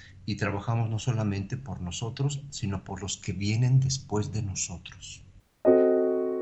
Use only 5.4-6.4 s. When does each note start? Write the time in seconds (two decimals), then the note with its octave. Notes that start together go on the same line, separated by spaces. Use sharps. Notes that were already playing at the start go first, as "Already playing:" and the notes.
5.65 C4 F#4 A4 D#5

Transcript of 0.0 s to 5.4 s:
y trabajamos no solamente por nosotros, sino por los que vienen después de nosotros.